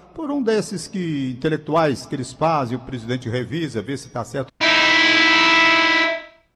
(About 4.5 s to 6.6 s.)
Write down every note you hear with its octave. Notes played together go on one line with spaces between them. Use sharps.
D#4 E4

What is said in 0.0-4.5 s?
por um desses que intelectuais que eles fazem, o presidente revisa, vê se está certo